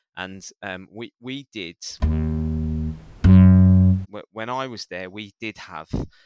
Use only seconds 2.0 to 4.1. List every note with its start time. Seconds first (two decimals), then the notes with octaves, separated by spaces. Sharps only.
2.02 D#2
3.24 F#2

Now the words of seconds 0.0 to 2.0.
and um, we we did